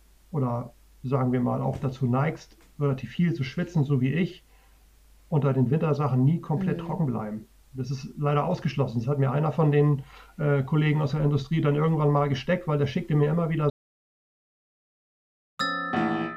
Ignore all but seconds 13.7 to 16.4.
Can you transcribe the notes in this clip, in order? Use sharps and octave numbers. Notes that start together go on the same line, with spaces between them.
F3 B3 C#4 D#6 E6 A6
A#1 E3 A3 D4 F#5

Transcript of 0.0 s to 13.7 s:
oder sagen wir mal auch dazu neigst, relativ viel zu schwitzen, so wie ich, unter den Wintersachen nie komplett mhm. trocken bleiben. Das ist leider ausgeschlossen. Das hat mir einer von den äh, Kollegen aus der Industrie dann irgendwann mal gesteckt, weil der schickte mir immer wieder